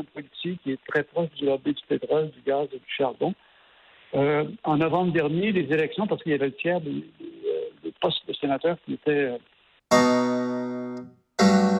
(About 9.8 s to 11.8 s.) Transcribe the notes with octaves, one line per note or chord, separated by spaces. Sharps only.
B2 D#4 A5 A#5 C#6
G2 F#3 G3 A3